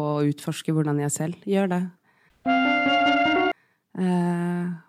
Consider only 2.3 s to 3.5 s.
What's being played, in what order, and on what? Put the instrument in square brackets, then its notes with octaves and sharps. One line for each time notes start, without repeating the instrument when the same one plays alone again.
[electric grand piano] C4 [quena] F5
[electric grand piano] D4
C#4
D4
D#4
F#4